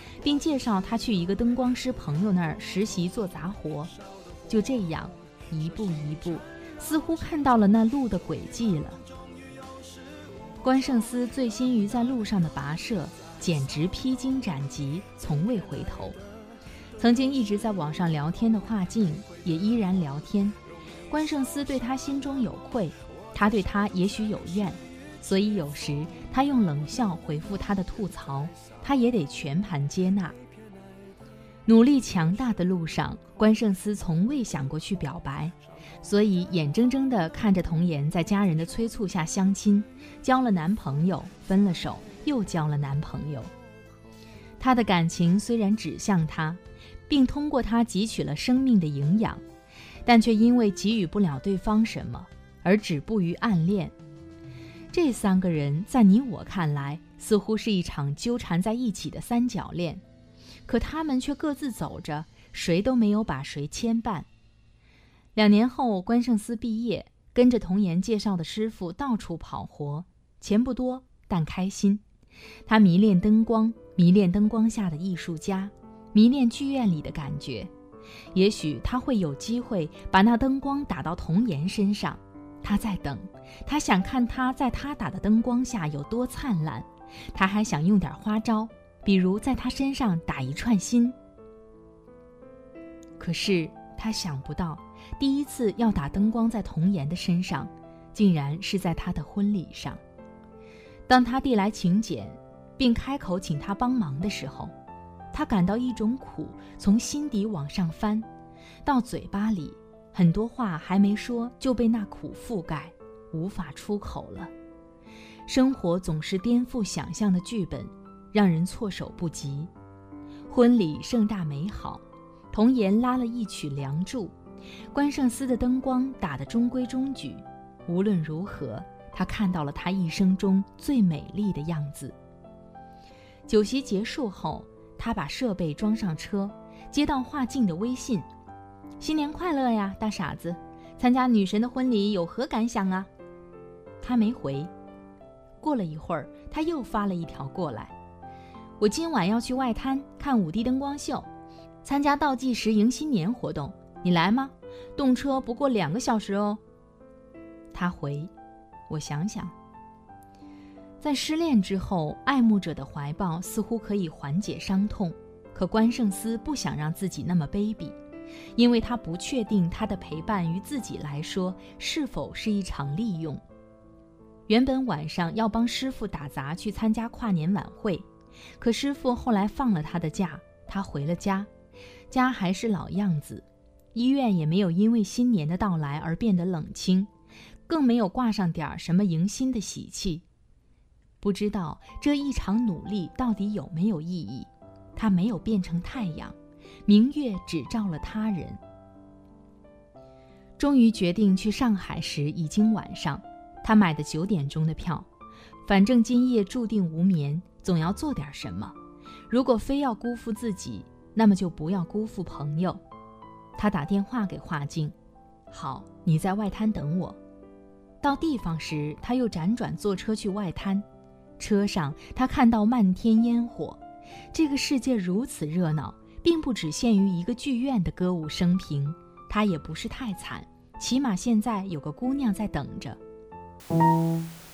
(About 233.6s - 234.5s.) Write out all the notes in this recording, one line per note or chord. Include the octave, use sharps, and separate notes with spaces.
E3
A#5